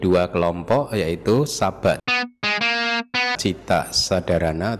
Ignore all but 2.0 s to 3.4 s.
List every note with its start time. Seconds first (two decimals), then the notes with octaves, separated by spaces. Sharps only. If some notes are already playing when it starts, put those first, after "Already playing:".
2.08 B3
2.44 G#3
2.61 A#3
3.15 B3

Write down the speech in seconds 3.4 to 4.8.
cita sadarana